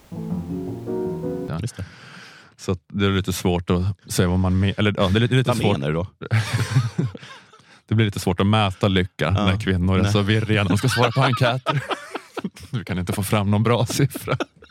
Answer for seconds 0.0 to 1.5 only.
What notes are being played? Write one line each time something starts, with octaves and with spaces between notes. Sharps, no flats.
E3 A3
F2
C#3 F#3
A#2
F#3 A#3 D#4 F#4
E2
C#3 F#3 B3